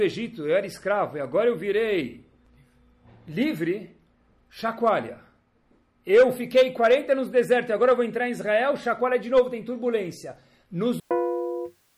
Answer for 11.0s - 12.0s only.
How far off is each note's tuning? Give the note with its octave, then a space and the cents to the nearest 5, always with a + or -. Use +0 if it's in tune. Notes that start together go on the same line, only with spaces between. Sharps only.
F4 +0 B4 -5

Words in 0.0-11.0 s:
Egito, eu era escravo e agora eu virei livre, chacoalha. Eu fiquei 40 anos no deserto e agora eu vou entrar em Israel, chacoalha de novo, tem turbulência. Nos